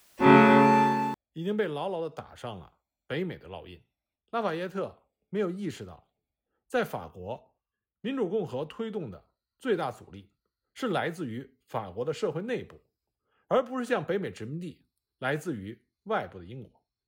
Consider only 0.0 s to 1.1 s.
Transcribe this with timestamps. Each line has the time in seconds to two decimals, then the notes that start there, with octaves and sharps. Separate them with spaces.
0.20 C#3 F#3 A3 A5